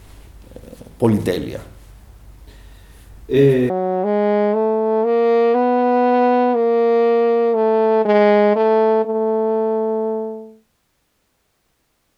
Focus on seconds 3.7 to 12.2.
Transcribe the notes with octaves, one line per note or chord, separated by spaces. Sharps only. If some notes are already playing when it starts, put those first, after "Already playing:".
Already playing: F#3
G#3
A3
A#3
B3
A#3
A3
G#3
A3
A3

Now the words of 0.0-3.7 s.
ε, πολυτέλεια. Ε,